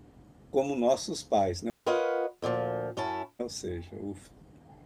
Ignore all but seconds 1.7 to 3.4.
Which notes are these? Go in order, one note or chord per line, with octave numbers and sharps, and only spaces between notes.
F4 A#4 B4 C#5 D#5 F#5
D2 A#2 E3 F3
F#2 C#4 E4 A5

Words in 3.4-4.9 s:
ou seja, o,